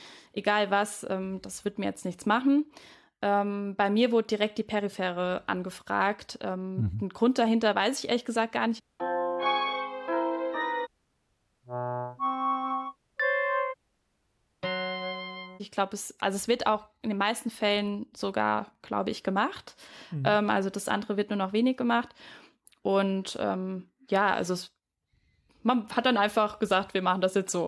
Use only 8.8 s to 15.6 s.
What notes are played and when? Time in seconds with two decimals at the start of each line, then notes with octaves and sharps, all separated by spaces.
9.00 F3 C4
9.41 G#3 F#5 G#5 C#6
9.74 C5
10.08 E4 A#4
10.53 D#4 B4 D5 A#6
11.66 B2
12.20 C4 C#6
13.20 C5 C#5 A6
14.63 F#3 C6